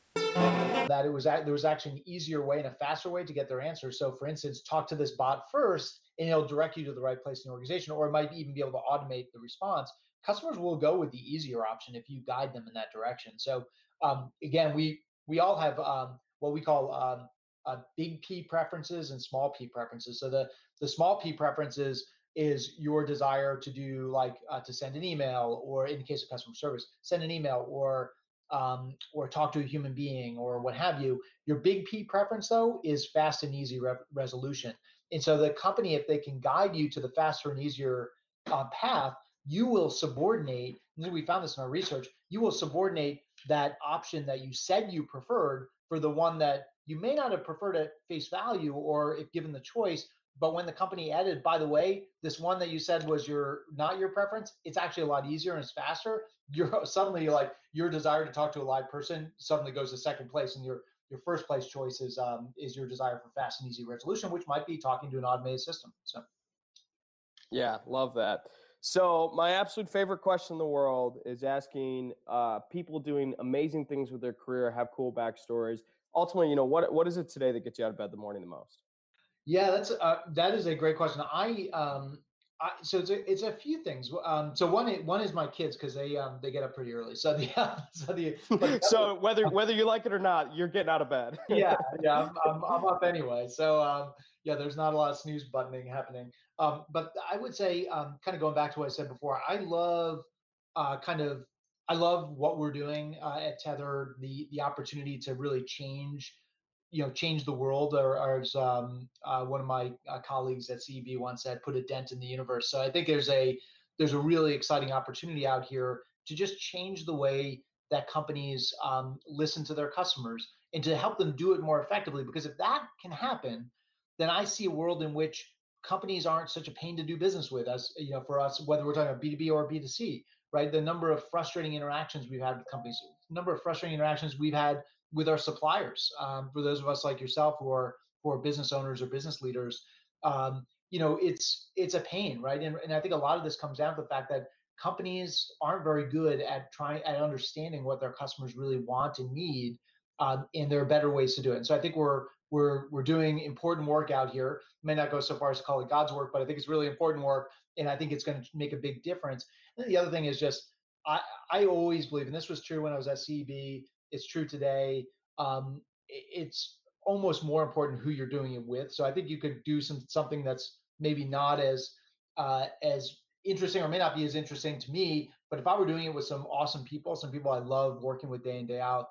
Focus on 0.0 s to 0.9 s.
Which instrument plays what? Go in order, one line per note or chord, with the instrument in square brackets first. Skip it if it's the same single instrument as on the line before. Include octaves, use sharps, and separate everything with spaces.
[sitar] A4
G#2 F3
B2
A#3 C4